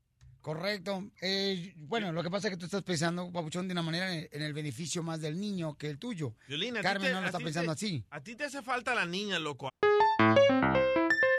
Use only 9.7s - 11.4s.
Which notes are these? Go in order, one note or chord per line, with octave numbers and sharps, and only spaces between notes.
G#4
A5
A2
C#5
C4
C2
C5
E4
A6
C5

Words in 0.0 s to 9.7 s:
Correcto. Eh, bueno, lo que pasa es que tú estás pensando, Papuchón, de una manera en el, en el beneficio más del niño que el tuyo. Violín, a ti Carmen te- no lo está pensando te- así. A ti te hace falta la niña, loco.